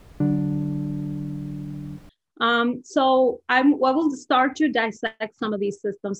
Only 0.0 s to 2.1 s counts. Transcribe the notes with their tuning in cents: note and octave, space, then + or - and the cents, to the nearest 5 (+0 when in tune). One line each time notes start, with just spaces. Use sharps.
D3 +0 F#3 +35 D4 +0